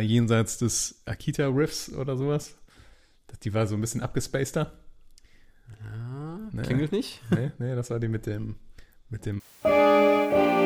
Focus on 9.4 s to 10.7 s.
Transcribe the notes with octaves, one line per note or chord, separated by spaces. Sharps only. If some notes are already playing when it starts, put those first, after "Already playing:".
G#3 D4 G#4 D5 D#5
F3 A#3 D4 G4 D5